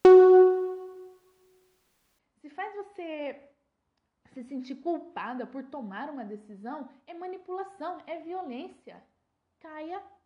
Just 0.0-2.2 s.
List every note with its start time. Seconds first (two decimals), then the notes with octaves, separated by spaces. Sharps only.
0.05 F#4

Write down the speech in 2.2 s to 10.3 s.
Se faz você se sentir culpada por tomar uma decisão, é manipulação, é violência. Caia